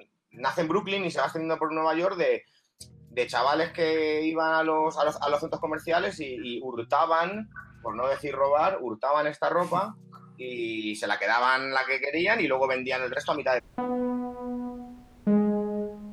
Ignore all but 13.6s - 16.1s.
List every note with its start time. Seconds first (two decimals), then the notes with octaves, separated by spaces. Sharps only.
13.78 B3
15.27 G#3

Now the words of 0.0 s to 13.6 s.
nace en Brooklyn y se va extendiendo por Nueva York de, chavales que iban a los, a los, centros comerciales y, hurtaban, por no decir robar, hurtaban esta ropa y se la quedaban la que querían y luego vendían el resto a mitad de